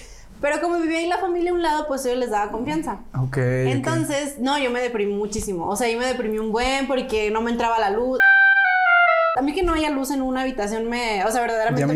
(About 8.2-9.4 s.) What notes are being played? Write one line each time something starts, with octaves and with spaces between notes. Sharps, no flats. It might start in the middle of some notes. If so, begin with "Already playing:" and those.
Already playing: G5
G5
F#5
F5
E5